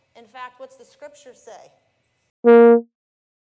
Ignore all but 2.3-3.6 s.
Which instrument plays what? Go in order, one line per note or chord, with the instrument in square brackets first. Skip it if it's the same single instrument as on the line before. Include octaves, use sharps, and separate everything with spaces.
[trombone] A#3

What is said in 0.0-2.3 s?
In fact, what's the scripture say?